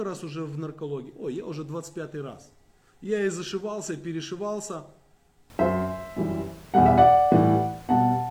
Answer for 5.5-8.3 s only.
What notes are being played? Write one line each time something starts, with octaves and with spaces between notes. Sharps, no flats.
F#2 F#3 C5 E5
F#2 E3 G3
E2 B2 G3 F#5
E5
D5 F#5
A2 E3 G3
B2 G3 F#5 A5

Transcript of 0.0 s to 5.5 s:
раз уже в наркологии? Ой, я уже 25 раз. Я и зашивался, и перешивался.